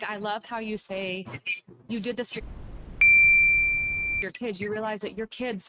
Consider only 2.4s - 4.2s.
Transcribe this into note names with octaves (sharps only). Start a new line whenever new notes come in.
D7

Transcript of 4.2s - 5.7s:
your kids. You realize that your kids